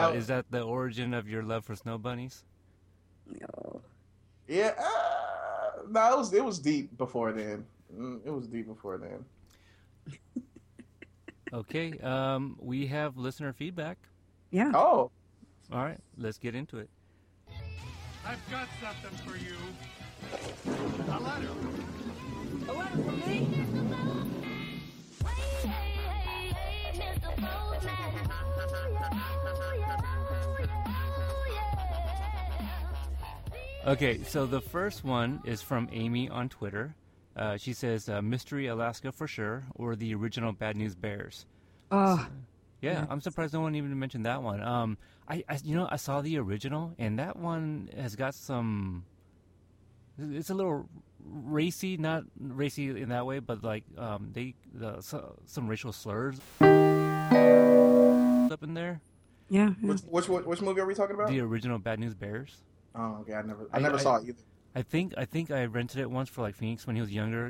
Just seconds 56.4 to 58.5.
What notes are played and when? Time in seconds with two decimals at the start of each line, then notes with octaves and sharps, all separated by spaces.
56.61 D#3 G4
57.31 B3 B4 D5 D#5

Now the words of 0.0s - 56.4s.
that was- Is that the origin of your love for snow bunnies? No. Yeah, uh, no, it was it was deep before then. Mm, It was deep before then. Okay. Um, we have listener feedback. Yeah. Oh. All right. Let's get into it. I've got something for you. A letter. A letter for me? Okay, so the first one is from Amy on Twitter. Uh, she says uh, Mystery Alaska for sure, or the original Bad News Bears. Oh, Yeah, Yeah. I'm surprised no one even mentioned that one. Um, I, I, you know, I saw the original, and that one has got some. It's a little racy, not racy in that way, but like um, they the, so, some racial slurs